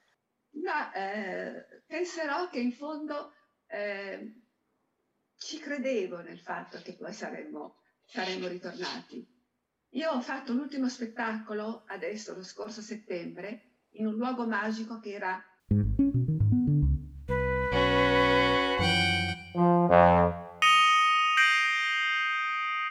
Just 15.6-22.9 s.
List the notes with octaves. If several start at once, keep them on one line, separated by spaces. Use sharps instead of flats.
G#2
G#1
C#4
B2
D#3
G#2
B3
D3
C#2
C2 B4
B1 C#4 F#4
F#2 E3 F3 F#5 G5
F3
F2
D#6 A#6 C#7 D#7 F7 G7
G6 A#6 C7 D7 F7 F#7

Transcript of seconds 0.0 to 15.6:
ma, eh, penserò che in fondo eh, ci credevo nel fatto che poi saremmo, saremmo ritornati. Io ho fatto l'ultimo spettacolo adesso, lo scorso settembre, in un luogo magico che era